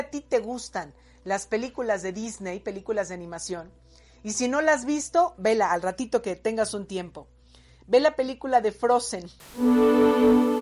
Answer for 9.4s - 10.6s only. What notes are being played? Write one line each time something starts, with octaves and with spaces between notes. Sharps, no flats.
B3 D4 A4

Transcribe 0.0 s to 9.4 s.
a ti te gustan las películas de Disney, películas de animación, y si no la has visto, vela al ratito que tengas un tiempo. Ve la película de Frozen,